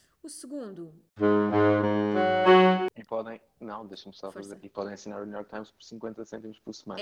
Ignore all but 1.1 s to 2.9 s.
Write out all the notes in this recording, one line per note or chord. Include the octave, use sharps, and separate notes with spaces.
G#2
G#2
G#2
F#3
F#3